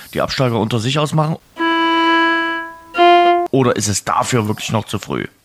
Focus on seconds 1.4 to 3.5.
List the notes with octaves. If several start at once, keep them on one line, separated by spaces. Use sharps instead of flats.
E4
F4